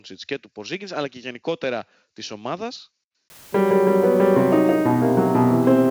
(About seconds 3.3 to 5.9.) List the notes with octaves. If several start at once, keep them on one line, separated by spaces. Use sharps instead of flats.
F#3 G3
G3
G3
B3
G3
C3
D#4
D#4
B2
C3 A#3
F#3
B2
E3
C4